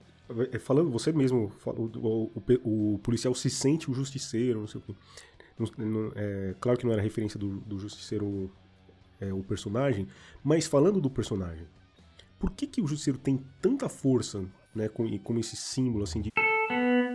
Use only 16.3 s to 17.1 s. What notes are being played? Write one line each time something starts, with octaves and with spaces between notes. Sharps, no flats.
A4
B3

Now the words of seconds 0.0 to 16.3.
é, falando você mesmo, o, o, o, policial se sente o justiceiro, não sei o quê. é, claro que não era referência do, do justiceiro é, o personagem, mas falando do personagem, por que, que o justiceiro tem tanta força né, com, como esse símbolo assim de,